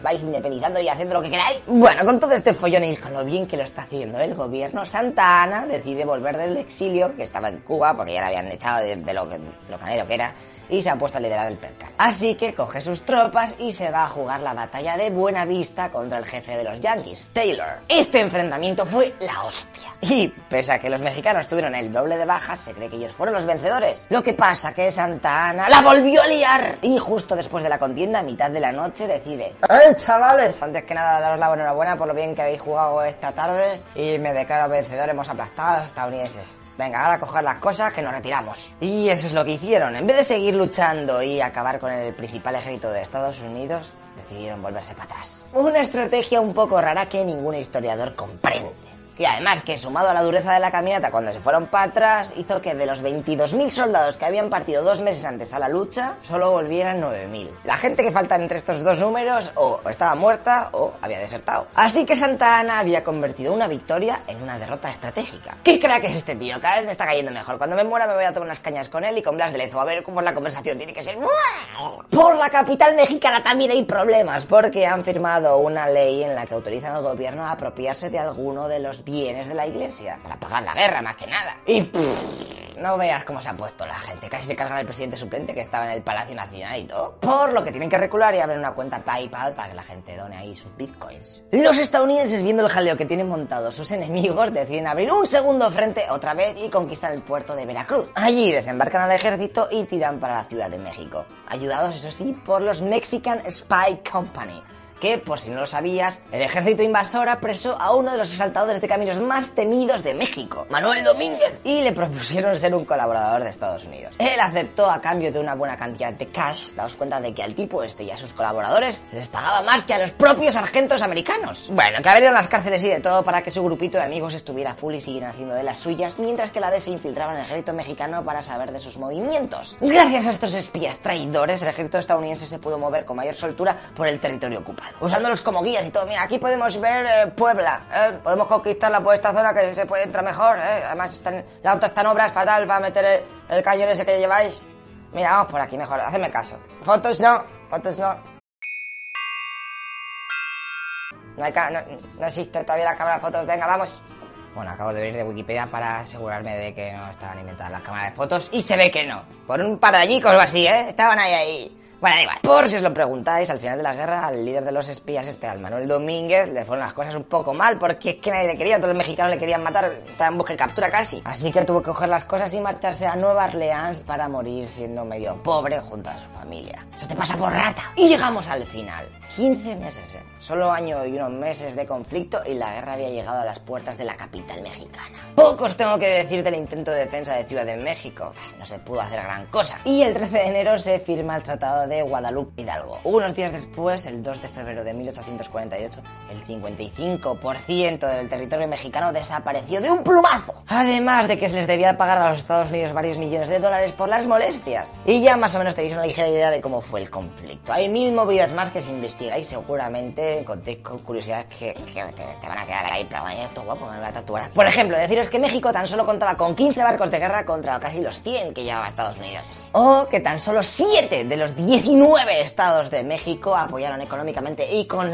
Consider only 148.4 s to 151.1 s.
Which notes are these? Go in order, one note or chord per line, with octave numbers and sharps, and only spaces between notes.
C#7 D#7
C#6 D6 G6 B6 C7 F7
F6 G6 B6 C7 D#7 E7